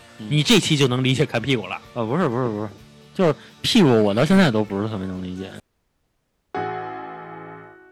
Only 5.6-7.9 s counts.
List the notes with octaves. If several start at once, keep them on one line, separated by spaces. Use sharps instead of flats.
A1 F#4 G#4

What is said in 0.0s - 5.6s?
嗯你这期就能理解看屁股了。呃，不是不是不是，就是屁股，我到现在都不是特别能理解。